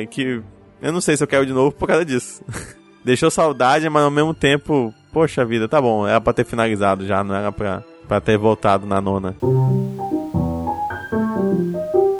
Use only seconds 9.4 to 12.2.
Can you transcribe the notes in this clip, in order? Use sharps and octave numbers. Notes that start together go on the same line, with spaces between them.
C3
G3
G5
D#4
E2
G#5
G6
A3
G3
F3
D#5
G4